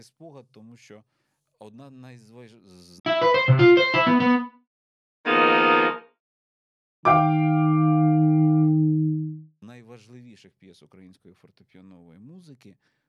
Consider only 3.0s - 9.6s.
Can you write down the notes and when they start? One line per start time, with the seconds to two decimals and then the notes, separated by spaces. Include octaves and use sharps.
3.06 E4
3.22 B4
3.34 C5
3.48 C3
3.59 F4
3.77 C5
3.94 E4
4.07 B3
4.20 B3
5.26 D#3 F3 G#3 A#3 B3 A#4
7.05 D#3 F5 G5 D6